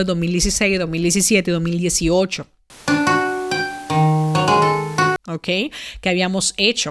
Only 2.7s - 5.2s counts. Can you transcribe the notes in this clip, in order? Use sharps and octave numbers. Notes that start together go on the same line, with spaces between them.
D4
F#4
G5
D#3
F#3
G#3
A4
F#4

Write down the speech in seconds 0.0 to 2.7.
de 2016, 2017 y 2018.